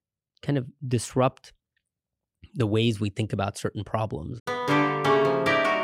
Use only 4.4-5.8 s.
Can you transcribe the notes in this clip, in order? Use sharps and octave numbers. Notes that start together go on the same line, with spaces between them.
B3
D3 G3 A#3 F4 G4 A4
C#3 A3 A#3 C#4 A4
F3
D#4 E4 G4 A#4 D5
G3 F#4 A#4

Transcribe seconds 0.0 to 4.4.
kind of disrupt the ways we think about certain problems.